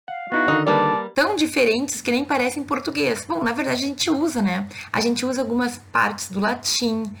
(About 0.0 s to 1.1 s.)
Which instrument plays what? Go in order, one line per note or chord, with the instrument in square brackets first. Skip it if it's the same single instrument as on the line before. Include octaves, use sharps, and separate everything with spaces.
[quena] F5 [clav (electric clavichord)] F#5
[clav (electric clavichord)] B3 D#4 E4 [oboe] F#4
[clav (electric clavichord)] D3 D#3 [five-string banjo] D#4
[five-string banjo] G3 A#3 B4 [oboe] D5 [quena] A5